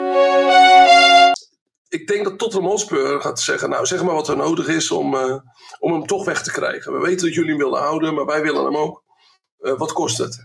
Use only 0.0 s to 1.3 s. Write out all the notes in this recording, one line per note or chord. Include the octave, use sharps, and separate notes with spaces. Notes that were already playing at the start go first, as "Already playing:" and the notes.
Already playing: C#4 F#4
C#5
F#5
F5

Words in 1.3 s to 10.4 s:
Ik denk dat Tottenham Hotspur gaat zeggen, nou zeg maar wat er nodig is om, uh, om hem toch weg te krijgen. We weten dat jullie hem willen houden, maar wij willen hem ook. Wat kost het?